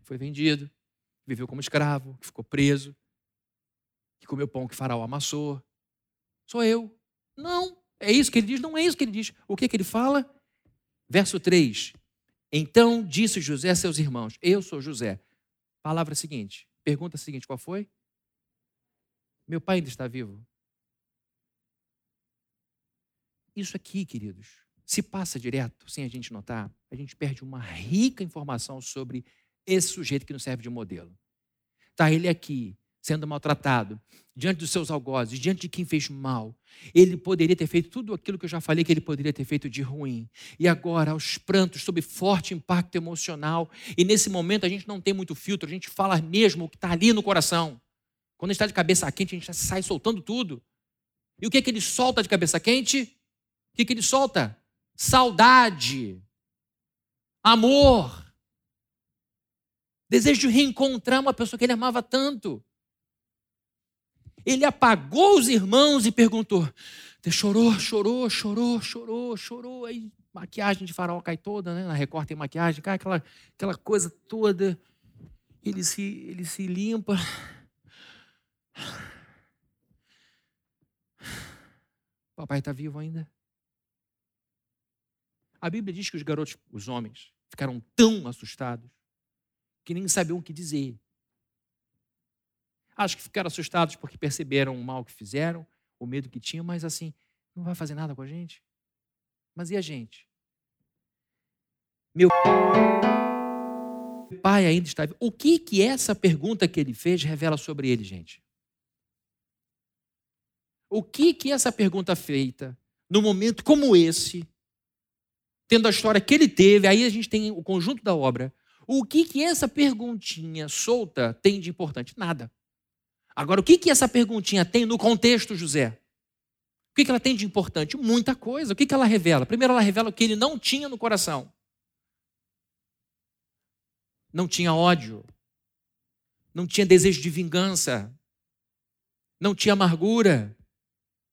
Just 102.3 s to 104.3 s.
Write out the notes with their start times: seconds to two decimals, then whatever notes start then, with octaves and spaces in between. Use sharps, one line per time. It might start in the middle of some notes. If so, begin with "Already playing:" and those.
Already playing: C5 F5 A5 C#6
102.45 F#3 G#3
102.74 G3 A3
103.02 A3 B3